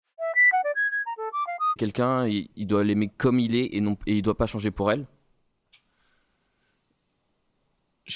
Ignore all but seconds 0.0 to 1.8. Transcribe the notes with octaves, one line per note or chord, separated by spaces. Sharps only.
E5
B6
F#5
D5
G#6
G#6
A#5
A4
D6
F5
D#6